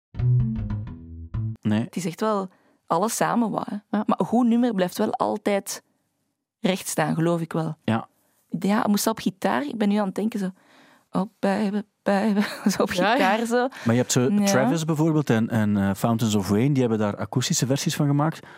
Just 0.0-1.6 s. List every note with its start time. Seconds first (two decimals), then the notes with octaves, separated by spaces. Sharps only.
0.14 F2 B2
0.40 A3
0.56 G#1 G#2
0.70 G#2 C#4
0.87 E2
1.34 A2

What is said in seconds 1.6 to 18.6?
Nee. Het is echt wel alles samen. Maar een goed nummer blijft wel altijd recht staan, geloof ik wel. Ja. Ja, moest op gitaar? Ik ben nu aan het denken zo... Oh, baby, baby. Zo op Ja, gitaar zo. Maar je hebt zo Ja. Travis bijvoorbeeld en, en eh, Fountains of Wayne, die hebben daar akoestische versies van gemaakt.